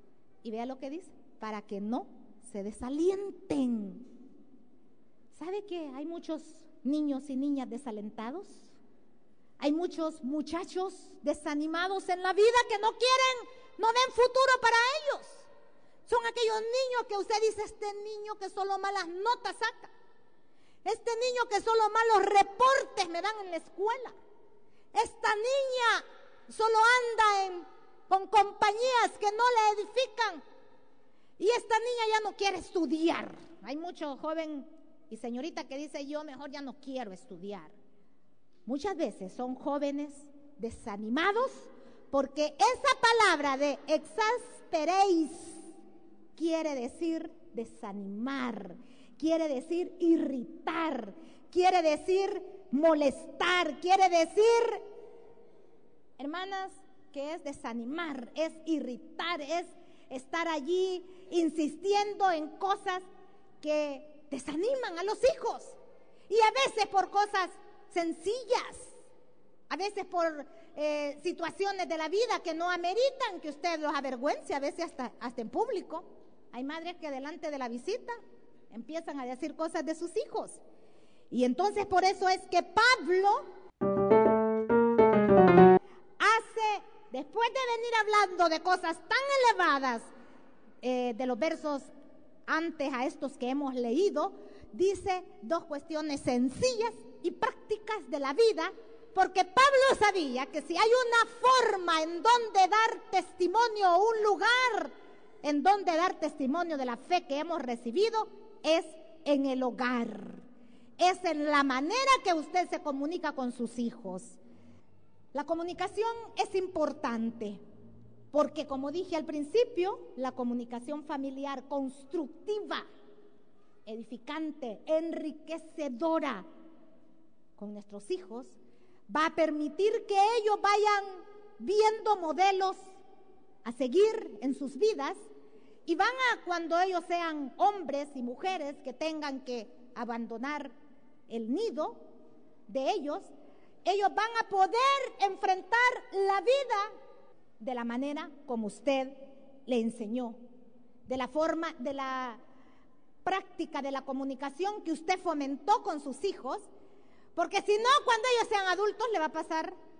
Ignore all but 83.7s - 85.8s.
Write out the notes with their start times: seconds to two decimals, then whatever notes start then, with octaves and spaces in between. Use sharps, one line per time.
83.81 G3 G4
83.97 G3 G4
84.11 A3 A4
84.25 A3 A4
84.69 A#3 A#4
84.98 A3 A4
85.13 G#3 G#4
85.28 G3 G4
85.37 F#3 F#4
85.48 F3 F4
85.57 F#3 F#4